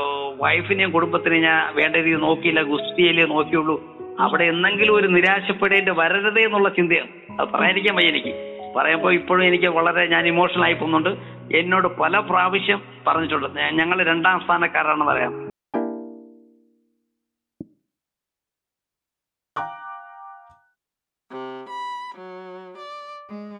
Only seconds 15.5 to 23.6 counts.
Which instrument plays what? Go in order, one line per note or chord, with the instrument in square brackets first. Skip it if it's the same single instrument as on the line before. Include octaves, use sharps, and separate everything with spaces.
[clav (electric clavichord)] A#3 D4 E4 G4 G5 G#5
[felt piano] F5 G5 A#5 D6 F#6
[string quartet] C3
B5
F#3
D5
G#3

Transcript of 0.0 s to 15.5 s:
വൈഫിനെയും കുടുംബത്തിനെയും ഞാൻ വേണ്ട രീതിയിൽ നോക്കിയില്ല ഗുസ്തിയിലേ നോക്കിയുള്ളൂ. അവിടെ എന്തെങ്കിലും ഒരു നിരാശപ്പെടേണ്ടി വരരുതേ എന്നുള്ള ചിന്തയാണ്. അത് പറയാനിരിക്കാൻ വയ്യ എനിക്ക്. പറയുമ്പോൾ ഇപ്പോഴും എനിക്ക് വളരെ ഞാൻ ഇമോഷണൽ ആയി പോകുന്നുണ്ട്. എന്നോട് പല പ്രാവശ്യം പറഞ്ഞിട്ടുണ്ട്. ഞങ്ങൾ രണ്ടാം സ്ഥാനക്കാരാണെന്ന് പറയാം.